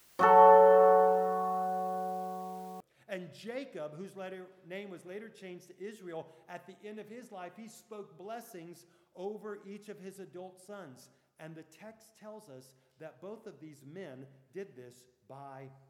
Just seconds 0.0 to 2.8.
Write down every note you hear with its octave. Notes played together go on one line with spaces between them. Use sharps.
F#3 F#4 A4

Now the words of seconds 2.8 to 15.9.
And Jacob, whose later, name was later changed to Israel, at the end of his life, he spoke blessings over each of his adult sons. And the text tells us that both of these men did this by